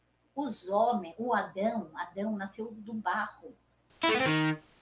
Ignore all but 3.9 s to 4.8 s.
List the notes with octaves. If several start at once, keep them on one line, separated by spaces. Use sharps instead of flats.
E4
A3
B3
C4
D#3